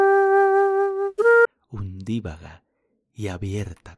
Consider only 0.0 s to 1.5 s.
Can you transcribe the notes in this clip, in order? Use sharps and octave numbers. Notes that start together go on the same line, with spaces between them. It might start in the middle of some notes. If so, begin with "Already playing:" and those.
Already playing: G4
G#4
A#4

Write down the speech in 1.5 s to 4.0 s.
undívaga y abierta